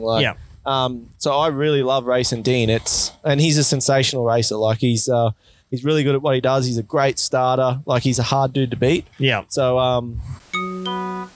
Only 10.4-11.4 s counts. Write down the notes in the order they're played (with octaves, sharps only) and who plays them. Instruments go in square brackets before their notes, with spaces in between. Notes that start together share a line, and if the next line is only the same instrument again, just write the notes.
[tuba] F#3 [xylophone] D#6 C#7
[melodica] B3 B4 [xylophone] G7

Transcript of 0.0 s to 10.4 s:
Like, Yeah. Um, so I really love racing Dean. It's and he's a sensational racer. Like he's uh he's really good at what he does. He's a great starter. Like he's a hard dude to beat. Yeah. So um,